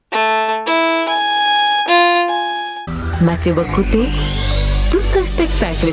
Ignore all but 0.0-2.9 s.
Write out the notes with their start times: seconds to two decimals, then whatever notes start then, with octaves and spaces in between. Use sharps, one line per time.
0.12 A3
0.66 E4
1.08 G#5
1.88 F4
2.29 G#5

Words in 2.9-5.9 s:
Mathieu Bocoté, tout un spectacle